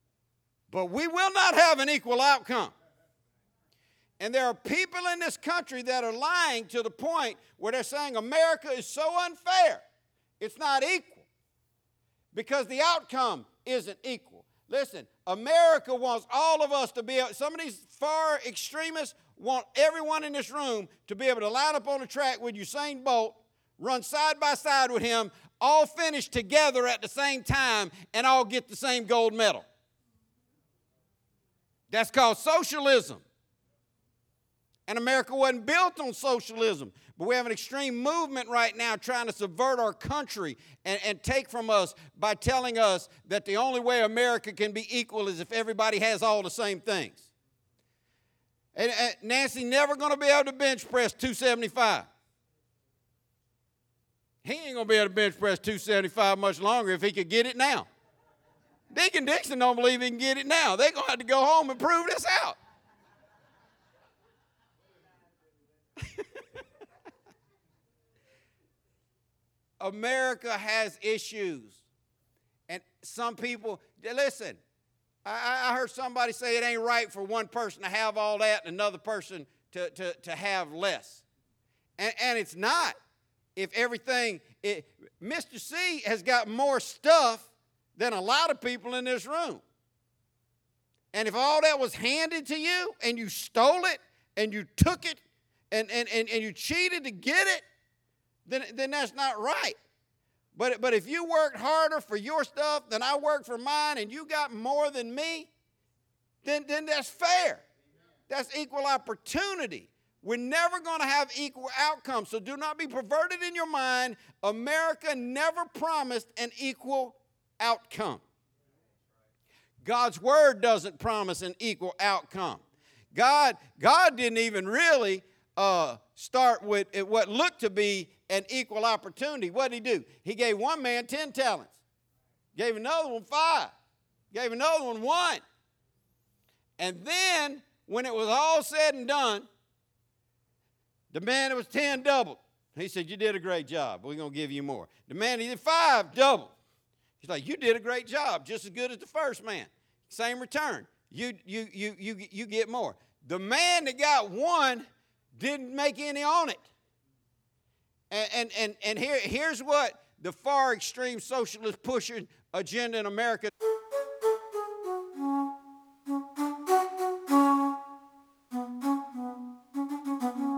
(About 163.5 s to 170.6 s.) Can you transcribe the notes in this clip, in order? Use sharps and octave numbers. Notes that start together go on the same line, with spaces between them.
A4
C#5
A4
G#4
F#4
C#4
C#4
D4
F#4
F#4
C#4
B3
C#4
B3
C#4
D4
C#4
B3
C#4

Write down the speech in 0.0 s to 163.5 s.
but we will not have an equal outcome. And there are people in this country that are lying to the point where they're saying America is so unfair, it's not equal. Because the outcome isn't equal. Listen, America wants all of us to be, some of these far extremists want everyone in this room to be able to line up on the track with Usain Bolt, run side by side with him, all finish together at the same time, and all get the same gold medal. That's called socialism. And America wasn't built on socialism. But we have an extreme movement right now trying to subvert our country and, and take from us by telling us that the only way America can be equal is if everybody has all the same things. And, and Nancy never going to be able to bench press 275. He ain't going to be able to bench press 275 much longer if he could get it now. Deacon Dixon don't believe he can get it now. They're going to have to go home and prove this out. America has issues. And some people, listen, I, I, heard somebody say it ain't right for one person to have all that and another person to, to, to have less. And, and it's not. If everything, it, Mr. C has got more stuff than a lot of people in this room. And if all that was handed to you and you stole it and you took it and, and, and, and you cheated to get it, then, then that's not right. But, but if you worked harder for your stuff than I worked for mine and you got more than me, then, then that's fair. That's equal opportunity. We're never going to have equal outcomes. So do not be perverted in your mind. America never promised an equal outcome. God's word doesn't promise an equal outcome. God, God didn't even really uh, start with what looked to be an equal opportunity. What did he do? He gave one man 10 talents, gave another one five, gave another one one. And then, when it was all said and done, the man that was 10 doubled. He said, You did a great job. We're going to give you more. The man he did five doubled. He's like, You did a great job, just as good as the first man. Same return. You, you, you, you, you get more. the man that got one didn't make any on it. And, and, and, and here, here's what the far extreme socialist pushing agenda in America